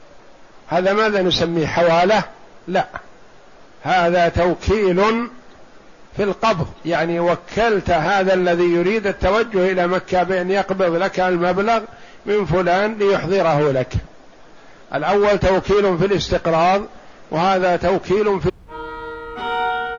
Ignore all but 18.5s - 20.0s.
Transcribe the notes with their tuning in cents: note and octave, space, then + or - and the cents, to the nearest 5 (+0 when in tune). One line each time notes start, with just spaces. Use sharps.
D#4 +40 A#4 +0
A#4 +0 F#5 +0